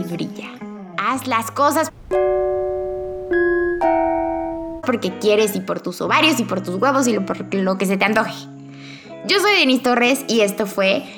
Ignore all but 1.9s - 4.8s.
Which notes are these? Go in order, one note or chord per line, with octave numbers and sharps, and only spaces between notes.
F#4 D5 F#5
F4 G#6
E4 E5 F#5 G5 A#5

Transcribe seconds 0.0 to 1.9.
brilla. Haz las cosas